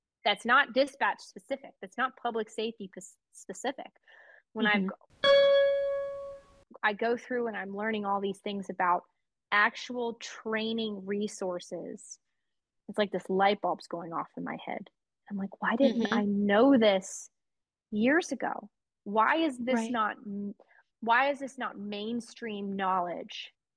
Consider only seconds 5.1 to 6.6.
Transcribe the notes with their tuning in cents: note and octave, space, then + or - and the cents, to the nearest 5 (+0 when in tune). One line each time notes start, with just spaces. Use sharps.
C#5 +10